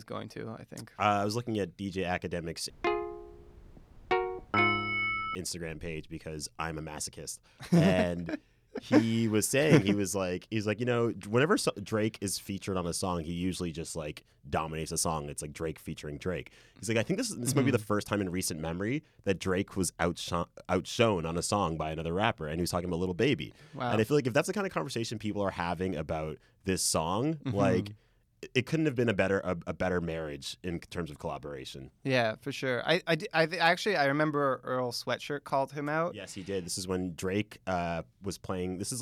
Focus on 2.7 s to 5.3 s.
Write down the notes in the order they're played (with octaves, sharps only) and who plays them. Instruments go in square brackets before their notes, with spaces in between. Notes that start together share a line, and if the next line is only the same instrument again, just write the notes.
[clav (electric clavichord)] F4 G#4
F#4 A#4
[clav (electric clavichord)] G#2 F4 [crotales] E6 C#7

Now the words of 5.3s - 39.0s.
Instagram page because I'm a masochist, and he was saying he was like he's like you know whenever so- Drake is featured on a song, he usually just like dominates a song. It's like Drake featuring Drake. He's like I think this this might be mm-hmm. the first time in recent memory that Drake was outshone outshone on a song by another rapper, and he was talking about Lil Baby. Wow. And I feel like if that's the kind of conversation people are having about this song, mm-hmm. like it couldn't have been a better a, a better marriage in terms of collaboration. Yeah, for sure. I, I, I actually I remember Earl Sweatshirt called him out. Yes, he did. This is when Drake uh, was playing. This is